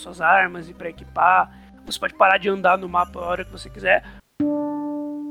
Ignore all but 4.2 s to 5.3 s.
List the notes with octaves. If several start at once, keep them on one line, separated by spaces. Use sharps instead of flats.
D4